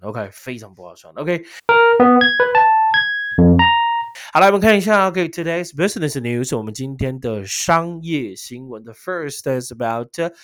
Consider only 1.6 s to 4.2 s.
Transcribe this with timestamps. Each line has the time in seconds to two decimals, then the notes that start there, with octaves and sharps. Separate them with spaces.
1.69 A#4
2.00 B3
2.21 G#6
2.40 B4
2.55 A5
2.94 G#6
3.38 F2
3.59 A#5